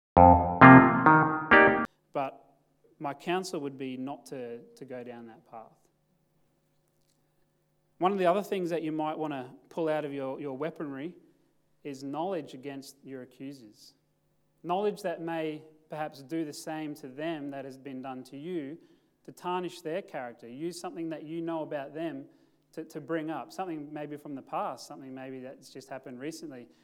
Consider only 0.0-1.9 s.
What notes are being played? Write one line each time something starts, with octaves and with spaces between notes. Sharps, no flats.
F2
C3 F3 A#3 F4
D#3
A#3 D#4 G4 D5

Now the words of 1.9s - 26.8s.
But my counsel would be not to, to go down that path. One of the other things that you might want to pull out of your, your weaponry is knowledge against your accusers. Knowledge that may perhaps do the same to them that has been done to you to tarnish their character. Use something that you know about them to, to bring up, something maybe from the past, something maybe that's just happened recently.